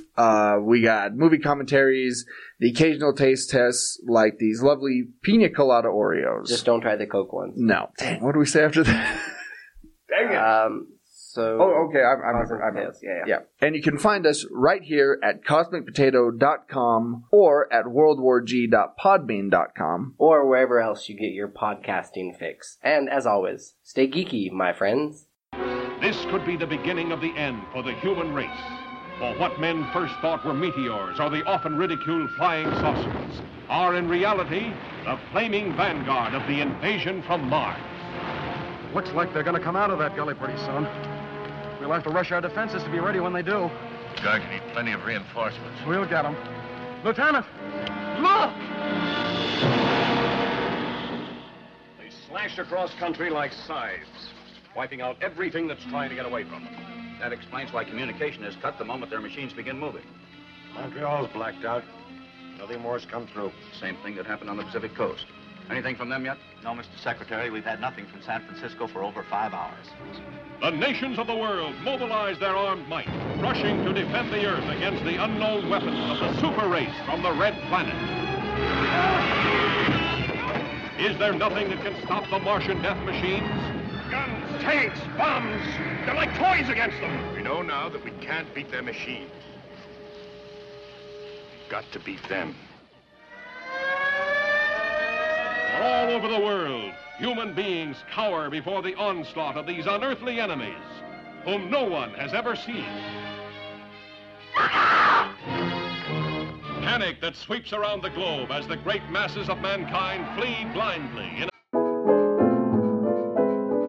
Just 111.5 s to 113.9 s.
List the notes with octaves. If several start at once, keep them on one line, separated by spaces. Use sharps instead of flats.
B3 E4 G#4
G#3 D4 G#4 C5
B2 A3 C4 F4 A4
A2 G#3 B3
B3 F4 A4 D5
G#3 C4 G#4 B4 E5
B3 D4 G#4 B4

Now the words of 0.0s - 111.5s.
Uh, we got movie commentaries, the occasional taste tests, like these lovely pina colada Oreos. Just don't try the Coke ones. No. Dang, what do we say after that? Dang it. Um, so. Oh, okay. I, I remember. I remember. Yeah, yeah. Yeah. And you can find us right here at cosmicpotato.com or at worldwarg.podbean.com. Or wherever else you get your podcasting fix. And as always, stay geeky, my friends. This could be the beginning of the end for the human race. For what men first thought were meteors or the often ridiculed flying saucers are in reality the flaming vanguard of the invasion from Mars. Looks like they're going to come out of that gully pretty soon. We'll have to rush our defenses to be ready when they do. Going to need plenty of reinforcements. We'll get them. Lieutenant! Look! They slashed across country like scythes, wiping out everything that's trying to get away from them. That explains why communication is cut the moment their machines begin moving. Montreal's blacked out. Nothing more's come through. Same thing that happened on the Pacific coast. Anything from them yet? No, Mr. Secretary, we've had nothing from San Francisco for over five hours. The nations of the world mobilize their armed might, rushing to defend the Earth against the unknown weapons of the super race from the Red Planet. Is there nothing that can stop the Martian death machines? Guns, tanks, bombs. They're like toys against them. We know now that we can't beat their machines. We've got to beat them. All over the world, human beings cower before the onslaught of these unearthly enemies, whom no one has ever seen. Panic that sweeps around the globe as the great masses of mankind flee blindly in